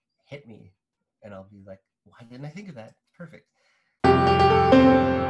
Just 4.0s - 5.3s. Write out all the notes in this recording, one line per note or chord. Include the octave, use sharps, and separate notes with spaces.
F2 C3 G3 G4
G4
G4
A4
C4 C5